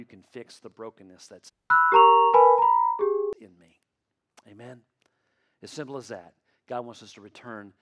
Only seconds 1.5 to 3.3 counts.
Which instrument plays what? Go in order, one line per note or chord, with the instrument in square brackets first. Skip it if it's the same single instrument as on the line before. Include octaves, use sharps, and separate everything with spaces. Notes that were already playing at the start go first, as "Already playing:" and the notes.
[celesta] B5 E6 F#6
G4 A#4 A#5 C#6 F7
A#4 B4 G#5 A5 B5
A#5 B5
G4 G#4